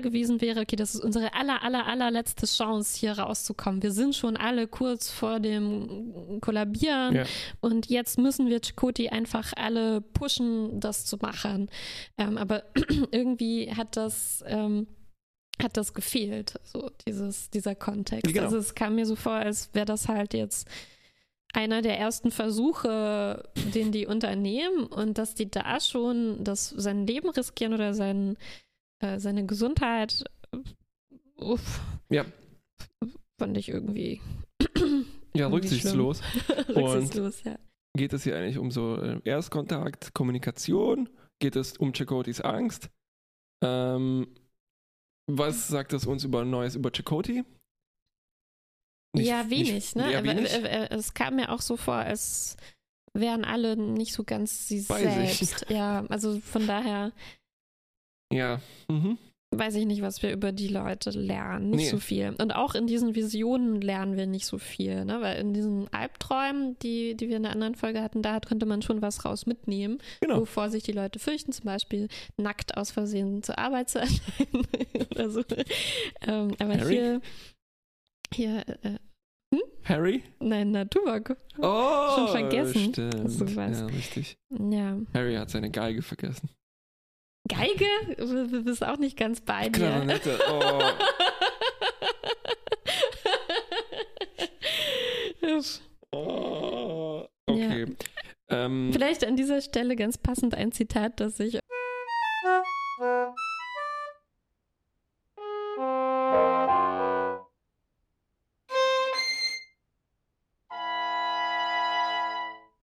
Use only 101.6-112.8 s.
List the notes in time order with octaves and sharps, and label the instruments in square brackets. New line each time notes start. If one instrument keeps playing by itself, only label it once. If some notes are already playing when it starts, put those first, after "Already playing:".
[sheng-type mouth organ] B4
A#5
A5
F#4
C#6
B3
E6
B5
D5
[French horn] G#4
C4
[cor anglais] F3 [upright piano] A#4 C5 D#5
[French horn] F#2 [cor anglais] F4 [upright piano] G5
[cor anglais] B4
[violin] C5
C7
[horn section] A2 F5 G#5 B5